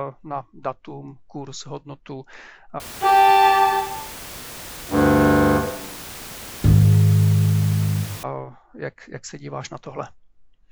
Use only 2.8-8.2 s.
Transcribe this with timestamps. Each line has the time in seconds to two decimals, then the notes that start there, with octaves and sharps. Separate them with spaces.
3.02 G4 A5
4.90 D2 G2
6.64 G#2 D#3